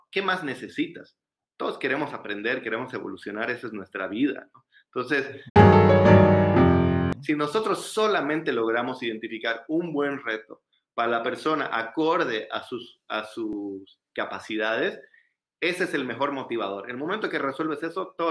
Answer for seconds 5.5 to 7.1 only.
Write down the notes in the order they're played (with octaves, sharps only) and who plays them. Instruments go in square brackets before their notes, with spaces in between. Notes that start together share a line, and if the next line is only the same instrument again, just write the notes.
[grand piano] G2 D#3 F#3 G#4
A4
C#5
G2 D#3 F#3 D5
F2 C3 F3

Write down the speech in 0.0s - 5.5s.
¿qué más necesitas? Todos queremos aprender, queremos evolucionar, esa es nuestra vida. Entonces,